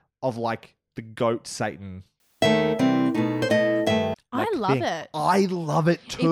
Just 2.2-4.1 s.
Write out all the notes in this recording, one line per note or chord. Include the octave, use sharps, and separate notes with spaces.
D#2 D#3 A3 E5
C3 E3 G3 C4
B2 A3 D#4
C5
B2 A3 E4 D#5
G2 D#3 A3 E5